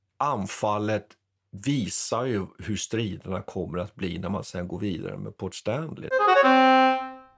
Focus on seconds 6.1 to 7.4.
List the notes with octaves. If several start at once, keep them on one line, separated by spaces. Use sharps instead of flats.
C5
G#4
F#4
C#5
C4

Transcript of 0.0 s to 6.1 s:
anfallet visar ju hur striderna kommer att bli när man sen går vidare med Port Stanley.